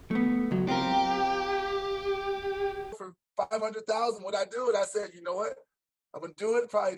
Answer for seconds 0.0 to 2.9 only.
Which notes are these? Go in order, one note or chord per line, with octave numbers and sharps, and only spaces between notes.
A3 B3
C#2 F#3
C4 F4 G4 A#4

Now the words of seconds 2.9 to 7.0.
for 500,000, would I do it? I said, you know what? I'm going to do it, probably